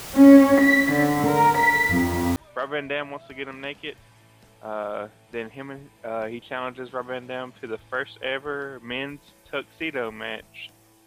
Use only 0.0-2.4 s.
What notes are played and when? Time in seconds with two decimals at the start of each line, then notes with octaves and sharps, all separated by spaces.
0.16 C#4
0.61 B6
0.93 D3
1.27 A#4
1.58 B6
1.90 F2